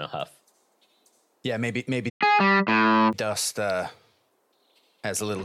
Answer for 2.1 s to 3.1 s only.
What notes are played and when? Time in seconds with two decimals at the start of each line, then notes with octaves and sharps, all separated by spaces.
2.23 G#4
2.40 G3
2.68 A2